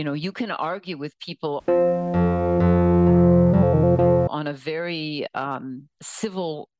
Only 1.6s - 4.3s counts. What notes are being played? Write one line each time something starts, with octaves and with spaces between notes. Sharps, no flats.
F3 C4
F2
F2
C3
F2 G3
F3
D#3
F3
F2 F3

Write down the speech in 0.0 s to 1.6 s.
know you can argue with people